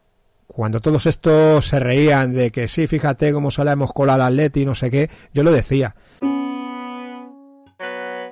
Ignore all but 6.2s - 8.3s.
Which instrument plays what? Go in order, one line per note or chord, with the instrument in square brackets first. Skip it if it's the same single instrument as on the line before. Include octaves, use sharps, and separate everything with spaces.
[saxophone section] B3 [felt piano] C#4
[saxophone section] F#3 B3 B4